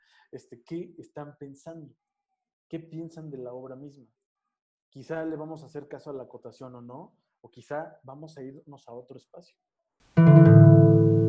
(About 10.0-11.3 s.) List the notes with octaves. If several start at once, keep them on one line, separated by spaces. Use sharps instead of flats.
E3
D3
E3
A2